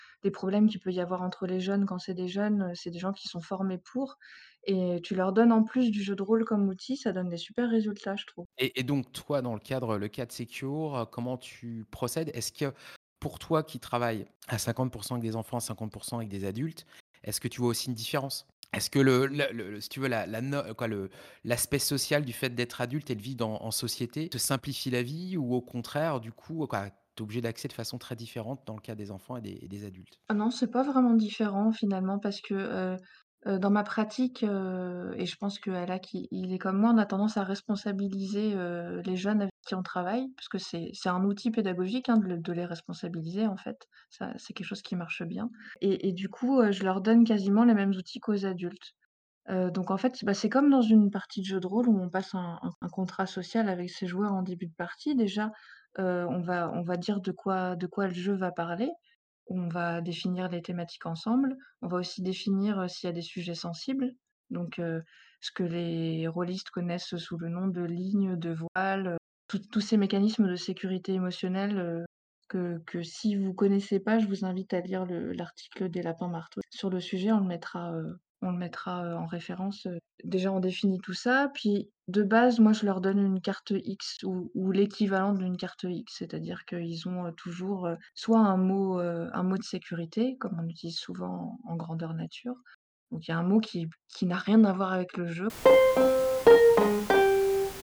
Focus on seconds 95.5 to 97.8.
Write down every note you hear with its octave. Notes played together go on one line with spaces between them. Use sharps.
C5
C4
A#4
G#3
G4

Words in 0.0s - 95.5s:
des problèmes qu'il peut y avoir entre les jeunes quand c'est des jeunes, c'est des gens qui sont formés pour et tu leur donnes en plus du jeu de rôle comme outil, ça donne des super résultats, je trouve. Et donc toi, dans le cadre le cadre Secure, comment tu procèdes? Est-ce que pour toi qui travailles à 50% avec des enfants, 50% avec des adultes, est-ce que tu vois aussi une différence? Est-ce que le l'aspect social du fait d'être adulte et de vivre en société te simplifie la vie ou au contraire du coup, quoi, obligé d'accéder de façon très différente dans le cas des enfants et des adultes? Ah non, c'est pas vraiment différent finalement parce que, heu heu, dans ma pratique, heu et je pense qu'Alak il est comme moi, on a tendance à responsabiliser, heu, les jeunes avec qui on travaille parce que c'est un outil pédagogique, hein, de le de les responsabiliser en fait. C'est quelque chose qui marche bien et du coup, je leur donne quasiment les mêmes outils qu'aux adultes. Donc en fait, bah, c'est comme dans une partie de jeu de rôle où on passe un un contrat social avec ses joueurs en début de partie. Déjà, on va on va dire de quoi de quoi le jeu va parler. On va définir les thématiques ensemble. On va aussi définir, heu, s'il y a des sujets sensibles, donc heu, ce que les rôlistes connaissent sous le nom de lignes, de voiles, heu, tous ces mécanismes de sécurité émotionnelle, que si vous connaissez pas, je vous invite à lire le l'article des lapins marteaux sur le sujet. On le mettra, on le mettra, en référence. Déjà, on définit tout ça, puis de base, moi, je leur donne une carte X ou l'équivalent d'une carte X. C'est-à-dire qu'ils ont, toujours, soit un mot, un mot de sécurité, comme on utilise souvent en grandeur nature. Donc il y a un mot qui qui n'a rien à voir avec le jeu,